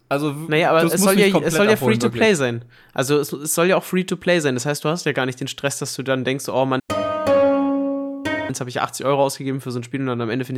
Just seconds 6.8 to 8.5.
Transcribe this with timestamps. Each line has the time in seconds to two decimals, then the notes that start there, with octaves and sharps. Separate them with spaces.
6.90 D#4
7.27 C#4
8.25 D#4